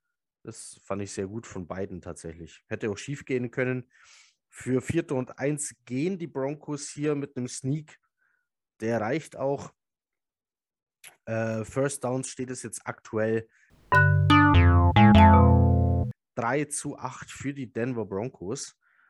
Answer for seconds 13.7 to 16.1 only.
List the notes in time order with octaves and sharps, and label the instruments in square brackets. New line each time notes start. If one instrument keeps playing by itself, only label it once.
[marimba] G2 D3 F#6
[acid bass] D4 [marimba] D#6
[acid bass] F2
[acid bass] A2 [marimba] G#3
[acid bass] F2 [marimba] E5 A5
[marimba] B2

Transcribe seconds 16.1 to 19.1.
3 zu 8 für die Denver Broncos.